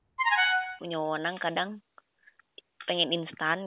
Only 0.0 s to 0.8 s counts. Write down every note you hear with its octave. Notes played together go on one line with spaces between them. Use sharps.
C6
A#5
G#5
F#5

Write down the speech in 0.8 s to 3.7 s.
punya wewenang kadang pengen instan